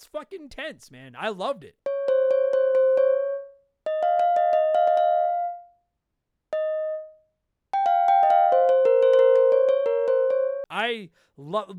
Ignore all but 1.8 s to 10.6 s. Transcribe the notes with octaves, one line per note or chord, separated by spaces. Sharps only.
C#5
C5
C#5
C5
C5
C#5
D#5
F5
F5
D#5
D#5
F5
D#5
F5
D#5
G5
F5
G5
D#5
F5
C5
C5
A#4
C5
C5
A#4
C5
C#5
C#5
A#4
C5
C#5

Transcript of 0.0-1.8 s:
fucking tense, man. I loved it.